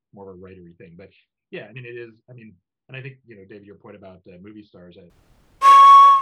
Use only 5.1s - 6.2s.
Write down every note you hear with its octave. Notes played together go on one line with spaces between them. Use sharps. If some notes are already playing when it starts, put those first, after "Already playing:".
C#6